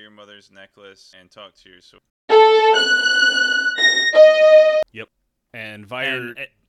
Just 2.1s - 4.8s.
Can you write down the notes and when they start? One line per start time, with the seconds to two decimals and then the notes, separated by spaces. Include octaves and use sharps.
2.29 A4
2.76 F#6
3.78 A#6
4.14 D#5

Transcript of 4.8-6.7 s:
Yep. And Vyre And at,